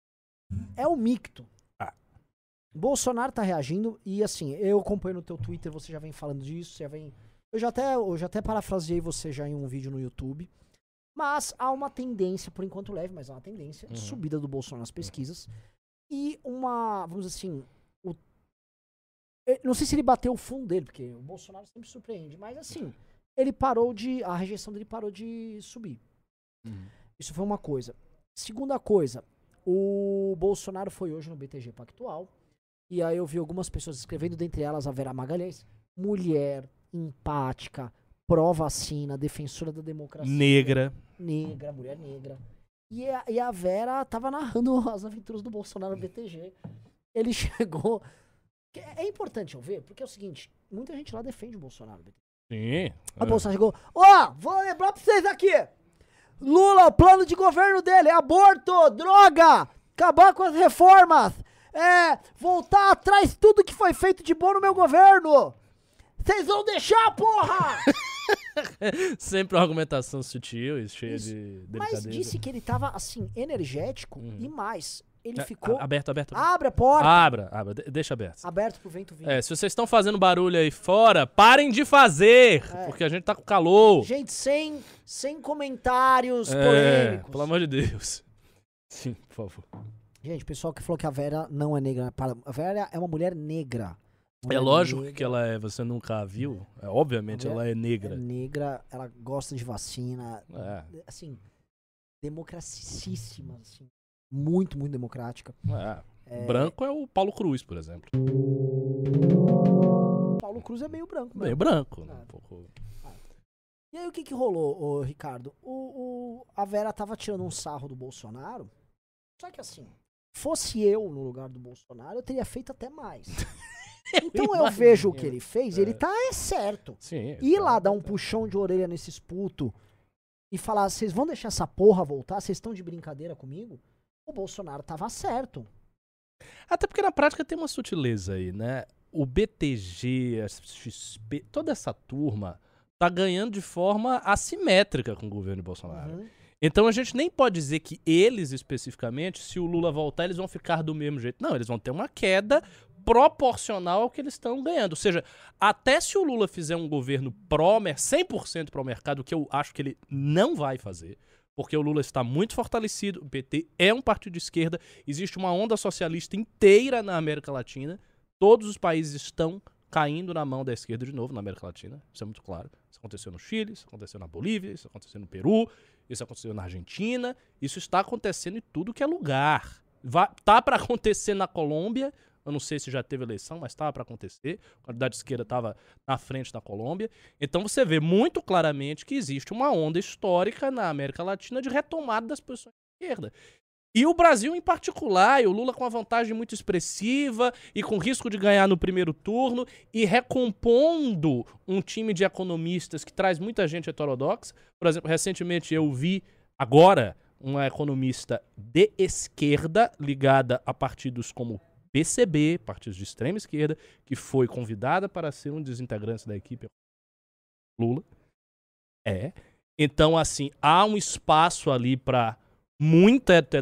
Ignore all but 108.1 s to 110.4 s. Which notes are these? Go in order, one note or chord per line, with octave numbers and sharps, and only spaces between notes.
C3
C#3
C#3
D#3
F3
F#3
A#3
F#3
A#3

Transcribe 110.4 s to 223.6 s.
Paulo Cruz é meio branco, Meio branco, né? É. Um pouco. E aí o que que rolou, ô, Ricardo? O, o- a Vera tava tirando um sarro do Bolsonaro. Só que assim, fosse eu no lugar do Bolsonaro, eu teria feito até mais. Então eu imagino. vejo o que ele fez, É. ele tá é certo. Sim. Ir tá. lá dar um puxão de orelha nesses putos e falar, vocês vão deixar essa porra voltar? Vocês estão de brincadeira comigo? O Bolsonaro tava certo. Até porque na prática tem uma sutileza aí, né? O BTG, a XP, toda essa turma tá ganhando de forma assimétrica com o governo Bolsonaro. Uhum. Então a gente nem pode dizer que eles especificamente, se o Lula voltar, eles vão ficar do mesmo jeito. Não, eles vão ter uma queda proporcional ao que eles estão ganhando. Ou seja, até se o Lula fizer um governo pró, 100% pró-mercado, o que eu acho que ele não vai fazer, porque o Lula está muito fortalecido, o PT é um partido de esquerda, existe uma onda socialista inteira na América Latina, todos os países estão caindo na mão da esquerda de novo na América Latina, isso é muito claro. Isso aconteceu no Chile, isso aconteceu na Bolívia, isso aconteceu no Peru, isso aconteceu na Argentina, isso está acontecendo em tudo que é lugar. Vai, tá para acontecer na Colômbia, eu não sei se já teve eleição, mas estava para acontecer. A quantidade de esquerda estava na frente da Colômbia. Então você vê muito claramente que existe uma onda histórica na América Latina de retomada das posições de esquerda. E o Brasil em particular, e o Lula com uma vantagem muito expressiva e com risco de ganhar no primeiro turno e recompondo um time de economistas que traz muita gente heterodoxa. Por exemplo, recentemente eu vi agora uma economista de esquerda ligada a partidos como PCB, partidos de extrema esquerda, que foi convidada para ser um dos integrantes da equipe Lula. É. Então, assim, há um espaço ali para muita